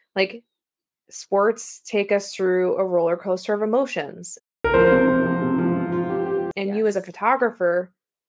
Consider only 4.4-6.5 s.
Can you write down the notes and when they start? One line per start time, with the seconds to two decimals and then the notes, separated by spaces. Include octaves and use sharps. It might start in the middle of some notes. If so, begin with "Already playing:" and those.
4.64 A#4
4.74 F3 C5
4.91 C3
5.08 C3
5.25 F3
5.42 C3
5.58 F3
5.76 F4
5.92 F4
6.10 G4
6.26 G4